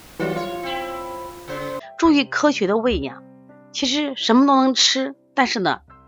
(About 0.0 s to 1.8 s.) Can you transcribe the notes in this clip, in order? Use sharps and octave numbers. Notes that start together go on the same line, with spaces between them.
E3 F#3 G3 A#3 F4
F4 C#5
C4 E4
C#3 C5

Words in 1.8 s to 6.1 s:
注意科学的喂养。其实什么都能吃，但是呢，